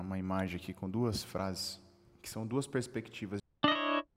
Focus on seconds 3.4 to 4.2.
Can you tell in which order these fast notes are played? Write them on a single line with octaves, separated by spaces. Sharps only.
D4 D#5 E4 C#5